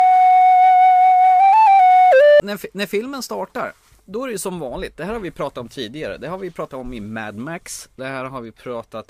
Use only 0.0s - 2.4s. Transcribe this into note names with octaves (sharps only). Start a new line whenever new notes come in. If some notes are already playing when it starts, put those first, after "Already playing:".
Already playing: F#5
G5
A5
G5
F#5
C5
D5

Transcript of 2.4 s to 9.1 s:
när, när filmen startar, då är det som vanligt. Det här har vi pratat om tidigare. Det har vi pratat om i Mad Max. Det här har vi pratat